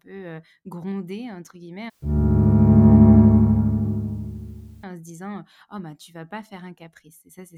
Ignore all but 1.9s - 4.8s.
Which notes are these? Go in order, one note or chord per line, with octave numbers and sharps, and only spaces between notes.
D2 G#2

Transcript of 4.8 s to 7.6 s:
en se disant oh bah tu vas pas faire un caprice. Et ça c'est